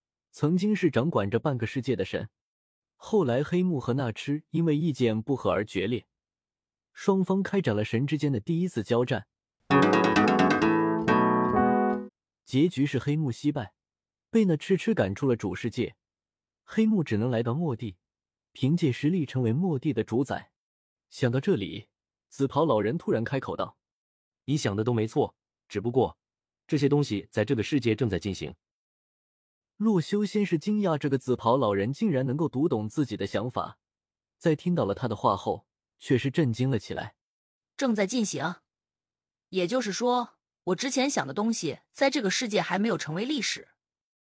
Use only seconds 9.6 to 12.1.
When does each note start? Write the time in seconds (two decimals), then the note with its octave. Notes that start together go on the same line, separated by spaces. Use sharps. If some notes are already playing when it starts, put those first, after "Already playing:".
9.70 C#3 F#3 C#4 G#4 B4
9.82 G#2
9.93 A2
10.04 A2
10.16 G#2 G#3 B3 F#4 A4
10.28 F#2
10.39 F#2
10.50 G#2
10.61 A2 E3 A3 E4 G#4
11.07 B2 F#3 A3 D#4
11.53 G#3 B3 F#4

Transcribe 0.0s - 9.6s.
曾经是掌管着半个世界的神。后来黑木和那痴因为意见不合而决裂，双方开展了神之间的第一次交战，